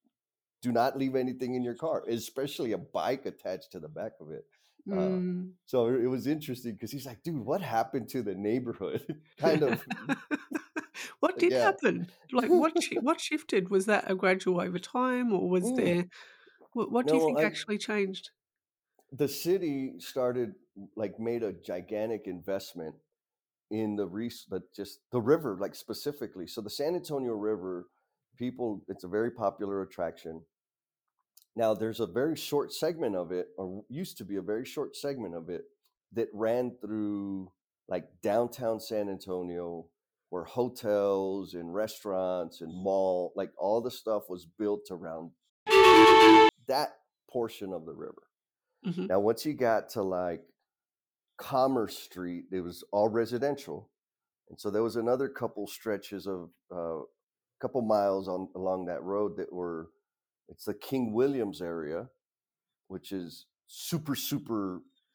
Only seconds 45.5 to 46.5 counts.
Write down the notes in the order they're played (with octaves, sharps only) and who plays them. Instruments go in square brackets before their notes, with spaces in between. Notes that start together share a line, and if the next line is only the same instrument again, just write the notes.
[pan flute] G4 [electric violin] A4
[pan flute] F#4
E4
F#4
E4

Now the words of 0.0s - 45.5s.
do not leave anything in your car, especially a bike attached to the back of it. Uh, mm. Uh, so it was interesting because he's like, dude, what happened to the neighborhood? kind of. what did yeah. happen? Like, what what shifted? Was that a gradual over time, or was mm. there? What, what no, do you think I, actually changed? The city started like made a gigantic investment in the res- but just the river, like specifically. So the San Antonio River, people, it's a very popular attraction. Now there's a very short segment of it, or used to be a very short segment of it, that ran through like downtown San Antonio, where hotels and restaurants and mall, like all the stuff was built around